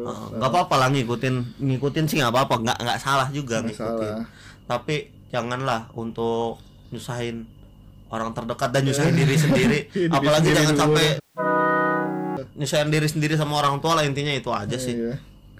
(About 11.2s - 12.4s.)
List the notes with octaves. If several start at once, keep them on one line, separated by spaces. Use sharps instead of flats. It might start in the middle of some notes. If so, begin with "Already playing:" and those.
D#3 F#3 C#4 B4 D#5